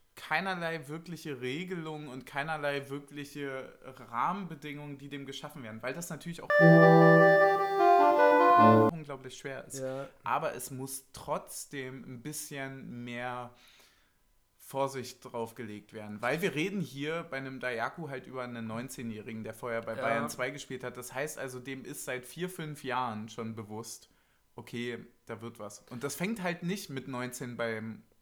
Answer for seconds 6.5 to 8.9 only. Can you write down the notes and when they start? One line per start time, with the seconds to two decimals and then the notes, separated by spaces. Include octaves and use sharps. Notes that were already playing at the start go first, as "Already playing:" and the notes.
Already playing: D5
6.60 E3 G4
6.81 G4
7.00 D5
7.20 G4
7.40 G4
7.59 G4
7.79 F4
7.99 D4
8.18 B4
8.39 F4
8.58 A2 D4